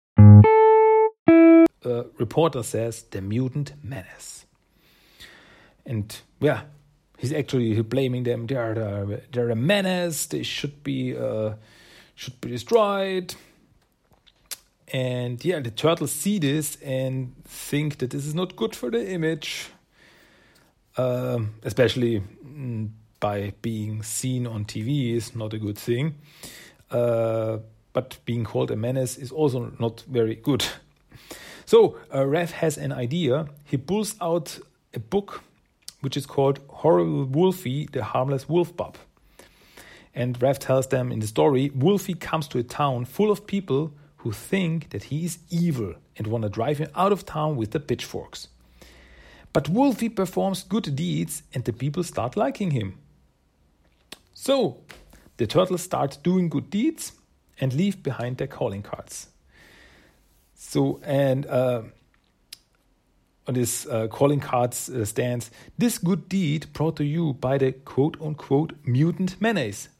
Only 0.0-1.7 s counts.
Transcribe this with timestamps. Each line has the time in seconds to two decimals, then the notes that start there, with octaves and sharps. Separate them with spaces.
0.18 G#2
0.44 A4
1.28 E4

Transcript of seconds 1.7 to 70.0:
uh, reporter says, the mutant menace. And yeah, he's actually blaming them. They are the, they're a menace. They should be uh, should be destroyed. And yeah, the turtles see this and think that this is not good for the image, um, especially mm, by being seen on TV is not a good thing. But being called a menace is also not very good. So uh, Raph has an idea. He pulls out a book which is called Horrible Wolfie, the Harmless Wolf Pup. And Raph tells them in the story Wolfie comes to a town full of people who think that he is evil and want to drive him out of town with the pitchforks. But Wolfie performs good deeds and the people start liking him. So, the turtles start doing good deeds and leave behind their calling cards. So, and uh, on this uh, calling cards uh, stands this good deed brought to you by the quote unquote mutant menace.